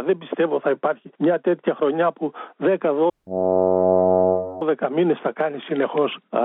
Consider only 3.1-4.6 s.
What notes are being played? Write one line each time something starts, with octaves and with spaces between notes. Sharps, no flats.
F#2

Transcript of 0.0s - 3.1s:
Δεν πιστεύω θα υπάρχει μια τέτοια χρονιά που 10-12